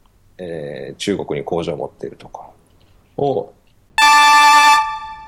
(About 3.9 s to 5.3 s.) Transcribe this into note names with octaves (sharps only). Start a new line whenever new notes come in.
A5 D6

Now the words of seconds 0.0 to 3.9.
えー中国に工場を持っているところを、